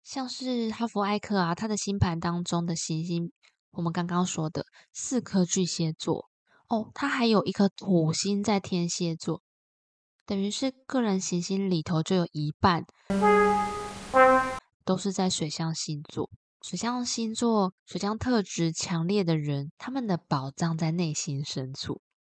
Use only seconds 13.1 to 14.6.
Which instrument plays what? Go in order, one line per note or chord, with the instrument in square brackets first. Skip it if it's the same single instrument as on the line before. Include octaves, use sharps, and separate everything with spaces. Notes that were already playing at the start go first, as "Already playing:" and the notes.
Already playing: [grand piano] G3
[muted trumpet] G#4
C4